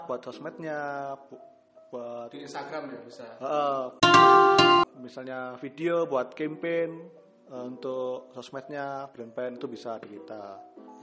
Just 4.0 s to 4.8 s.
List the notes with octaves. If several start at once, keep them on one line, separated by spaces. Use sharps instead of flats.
F4
G4
F4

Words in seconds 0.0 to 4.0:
buat sosmednya, bu- buat Di Instagram ya bisa. eh,